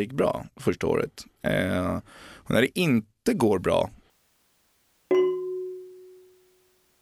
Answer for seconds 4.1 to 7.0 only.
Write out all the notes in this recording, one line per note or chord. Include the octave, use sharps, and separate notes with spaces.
F#4 C6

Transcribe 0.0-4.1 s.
gick bra första året. Eh, och när det inte går bra,